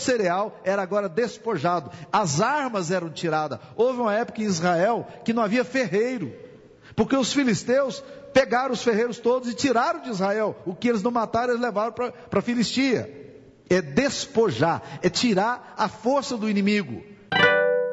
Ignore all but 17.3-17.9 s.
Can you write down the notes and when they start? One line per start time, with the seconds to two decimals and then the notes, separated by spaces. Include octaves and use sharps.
17.32 G5
17.35 B5
17.39 D5
17.43 B4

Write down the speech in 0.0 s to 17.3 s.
cereal era agora despojado. As armas eram tiradas. Houve uma época em Israel que não havia ferreiro, porque os filisteus pegaram os ferreiros todos e tiraram de Israel. O que eles não mataram, eles levaram para a Filistia. É despojar, é tirar a força do inimigo.